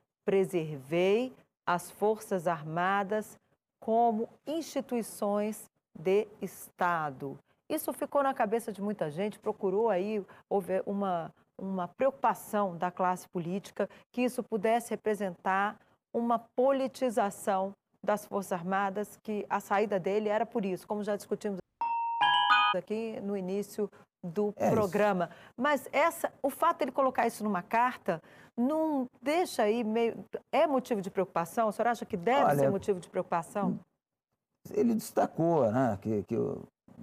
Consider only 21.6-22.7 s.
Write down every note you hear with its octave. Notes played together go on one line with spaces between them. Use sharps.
A#5
G#5 B5 G#6 G7
F#7
D#6 F#6 D#7 G7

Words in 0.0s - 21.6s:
preservei as Forças Armadas como instituições de Estado. Isso ficou na cabeça de muita gente, procurou aí, houve uma, uma preocupação da classe política que isso pudesse representar uma politização das Forças Armadas, que a saída dele era por isso, como já discutimos